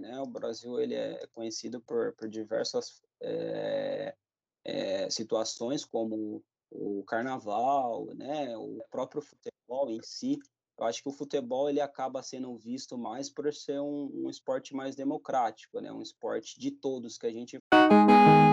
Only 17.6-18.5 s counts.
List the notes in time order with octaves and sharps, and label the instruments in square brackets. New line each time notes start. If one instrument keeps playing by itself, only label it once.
[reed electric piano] D#4 [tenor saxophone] F#4
[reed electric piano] G#3 [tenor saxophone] G#4
[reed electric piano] B3 [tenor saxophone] G#4
[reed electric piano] D#3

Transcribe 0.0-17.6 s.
né? O Brasil ele é conhecido por, por diversas é, é, situações, como o carnaval, né, o próprio futebol em si. Eu acho que o futebol ele acaba sendo visto mais por ser um, um, esporte mais democrático, né, um esporte de todos que a gente